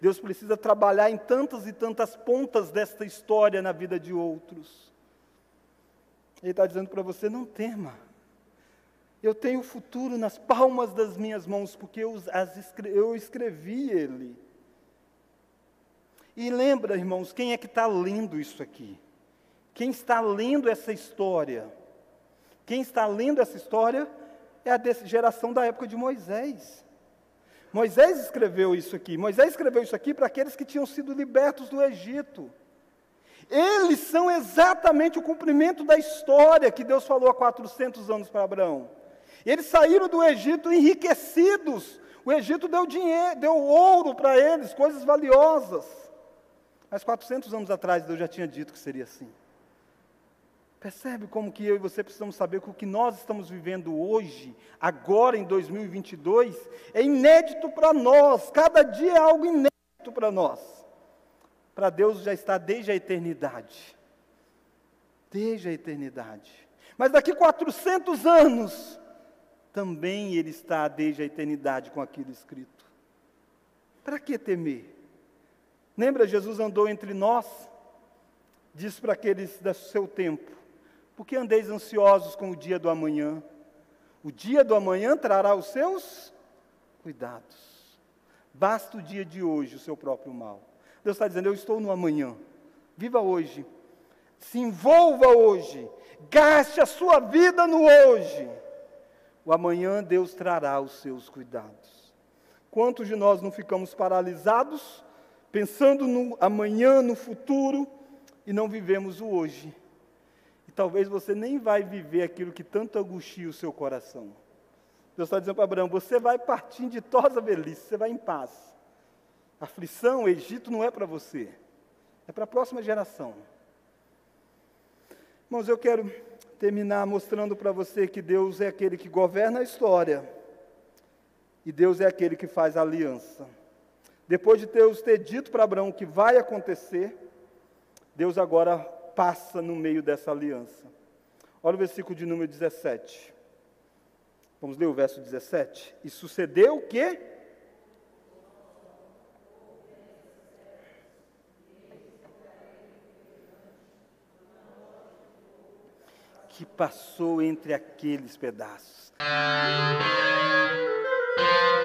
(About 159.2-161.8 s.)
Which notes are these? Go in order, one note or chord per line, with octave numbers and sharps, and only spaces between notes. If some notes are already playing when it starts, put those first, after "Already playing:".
Already playing: D3
C#4
C#4
C#4
G4
G#4
A4
D#3 C5
C#5
D5
C#5
B4
A4
C5
B4
A#4
B4
F3 C5
B4